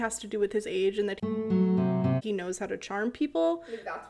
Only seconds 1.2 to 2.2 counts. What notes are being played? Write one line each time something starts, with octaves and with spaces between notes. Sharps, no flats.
A3
F#3
C3
C3